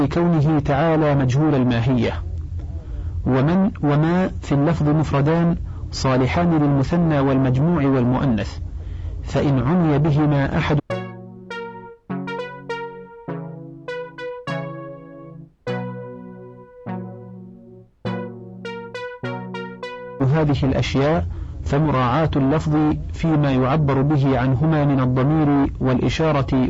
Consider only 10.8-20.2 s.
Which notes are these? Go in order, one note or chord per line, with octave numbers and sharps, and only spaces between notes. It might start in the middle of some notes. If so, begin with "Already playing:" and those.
A#2 F#3 C#5
A#4
C#3 F#3
A#4
B4
A#4
C#3 E3
B4
B4
C#3 E3 C#5
B2 F#3 B4
A#2 F#3
A#2 F#3 B4
A#4
B4
B2 F#3 A#4
A#4
B4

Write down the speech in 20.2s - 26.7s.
هذه الأشياء فمراعاة اللفظ فيما يعبر به عنهما من الضمير والإشارة